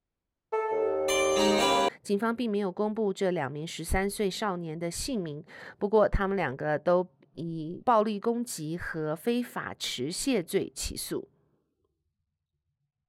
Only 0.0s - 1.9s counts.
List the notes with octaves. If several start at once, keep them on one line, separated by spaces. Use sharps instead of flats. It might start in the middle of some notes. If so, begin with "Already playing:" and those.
A4
D#2
D5 C6
G#3 D#4
A#3 C#4 G4 B4